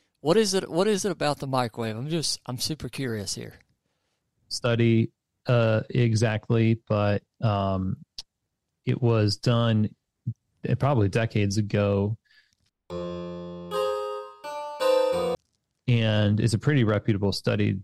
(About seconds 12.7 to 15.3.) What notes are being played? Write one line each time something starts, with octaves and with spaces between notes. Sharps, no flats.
F2
G#4 C5 A#5
D4
C4 D#4 B4 C5 A5 A#5
F2 A#3 B3